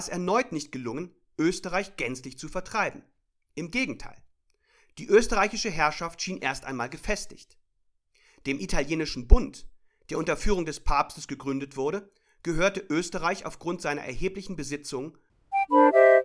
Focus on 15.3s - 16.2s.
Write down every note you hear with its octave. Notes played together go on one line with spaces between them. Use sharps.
G5
D4 A#4 C5 B5
G4 C5 D#5 E5